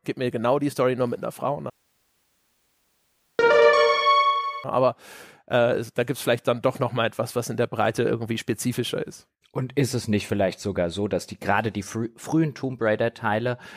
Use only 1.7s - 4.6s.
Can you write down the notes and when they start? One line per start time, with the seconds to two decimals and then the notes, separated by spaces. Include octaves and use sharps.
3.39 A#4
3.50 D5
3.62 D5
3.73 C#6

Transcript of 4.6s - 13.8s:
Aber äh, es, da gibt's vielleicht dann doch noch mal etwas, was in der Breite irgendwie spezifischer ist. Und ist es nicht vielleicht sogar so, dass die gerade die frü frühen Tomb Raider Teile